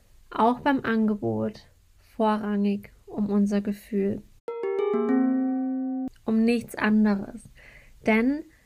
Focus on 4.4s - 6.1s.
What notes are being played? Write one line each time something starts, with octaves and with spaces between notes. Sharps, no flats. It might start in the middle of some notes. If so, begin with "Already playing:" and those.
A#4
G4
G#4
A#3
C4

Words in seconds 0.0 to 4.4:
auch beim Angebot vorrangig um unser Gefühl,